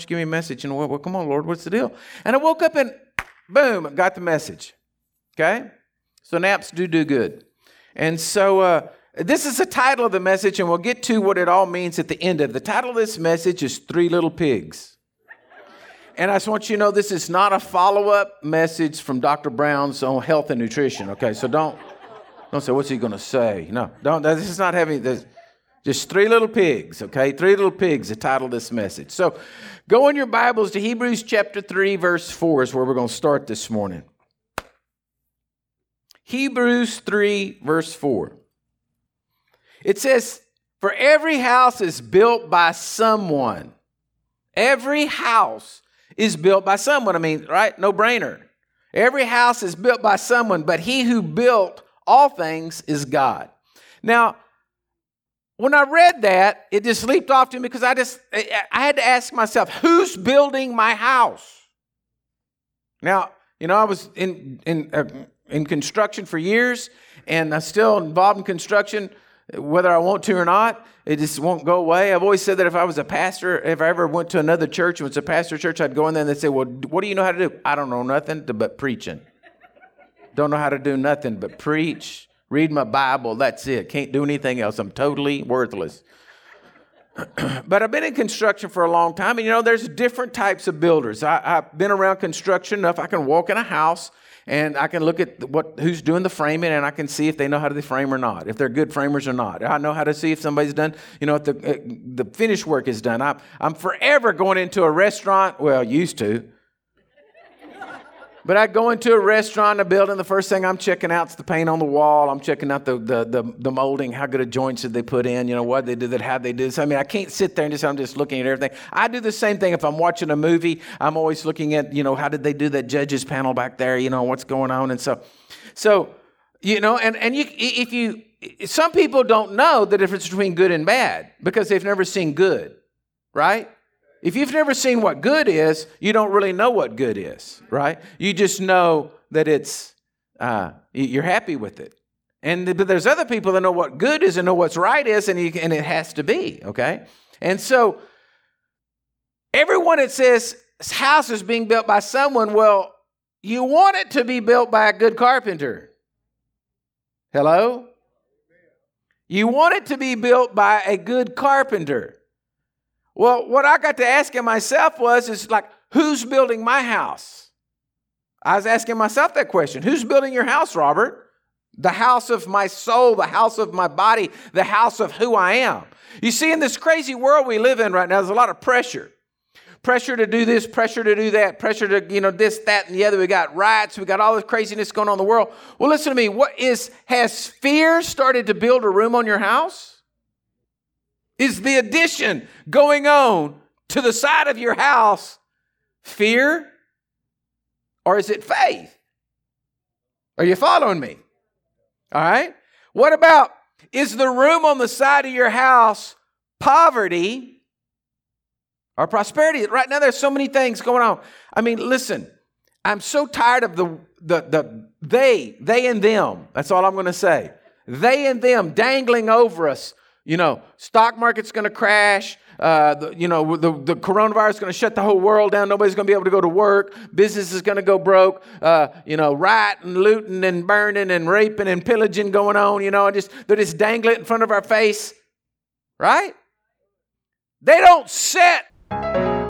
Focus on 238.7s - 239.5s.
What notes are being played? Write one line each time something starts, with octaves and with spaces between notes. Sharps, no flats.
C#2 G#5
E5
B2 F#3 C#5
G#4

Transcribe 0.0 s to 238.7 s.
you give me a message? You know, well, well, come on, Lord, what's the deal? And I woke up and boom, got the message. Okay, so naps do do good. And so. Uh, this is the title of the message, and we'll get to what it all means at the end of it. The title of this message is Three Little Pigs. And I just want you to know this is not a follow up message from Dr. Brown's on health and nutrition, okay? So don't, don't say, what's he going to say? No, don't, this is not having this. Just three little pigs, okay? Three little pigs, the title of this message. So go in your Bibles to Hebrews chapter 3, verse 4 is where we're going to start this morning. Hebrews 3, verse 4. It says, For every house is built by someone. Every house is built by someone. I mean, right? No brainer. Every house is built by someone, but he who built all things is God. Now, when I read that, it just leaped off to me because I just I had to ask myself, who's building my house? Now, you know, I was in in uh, in construction for years, and I'm still involved in construction, whether I want to or not. It just won't go away. I've always said that if I was a pastor, if I ever went to another church and was a pastor church, I'd go in there and they'd say, Well, what do you know how to do? I don't know nothing but preaching. Don't know how to do nothing but preach, read my Bible. That's it. Can't do anything else. I'm totally worthless. but I've been in construction for a long time, and you know, there's different types of builders. I, have been around construction enough. I can walk in a house and I can look at what who's doing the framing, and I can see if they know how to frame or not, if they're good framers or not. I know how to see if somebody's done, you know, if the uh, the finish work is done. I'm I'm forever going into a restaurant. Well, used to but I go into a restaurant, a building, the first thing I'm checking out is the paint on the wall. I'm checking out the, the, the, the molding, how good of joints did they put in, you know, what they did how they did this. I mean, I can't sit there and just, I'm just looking at everything. I do the same thing if I'm watching a movie. I'm always looking at, you know, how did they do that judges panel back there, you know, what's going on. And so, so, you know, and, and you, if you, some people don't know the difference between good and bad because they've never seen good, right? If you've never seen what good is, you don't really know what good is, right? You just know that it's, uh, you're happy with it. And but there's other people that know what good is and know what's right is, and, you, and it has to be, okay? And so everyone that says house is being built by someone, well, you want it to be built by a good carpenter. Hello? You want it to be built by a good carpenter. Well, what I got to asking myself was, is like, who's building my house? I was asking myself that question. Who's building your house, Robert? The house of my soul, the house of my body, the house of who I am. You see, in this crazy world we live in right now, there's a lot of pressure. Pressure to do this, pressure to do that, pressure to, you know, this, that, and the other. We got riots, we got all this craziness going on in the world. Well, listen to me. What is, has fear started to build a room on your house? Is the addition going on to the side of your house fear or is it faith? Are you following me? All right. What about is the room on the side of your house poverty or prosperity? Right now, there's so many things going on. I mean, listen, I'm so tired of the, the, the they, they and them. That's all I'm going to say. They and them dangling over us you know, stock market's going to crash. Uh, the, you know, the, the coronavirus is going to shut the whole world down. Nobody's going to be able to go to work. Business is going to go broke. Uh, you know, rioting, looting, and burning, and raping, and pillaging going on. You know, and just they're just dangling in front of our face, right? They don't set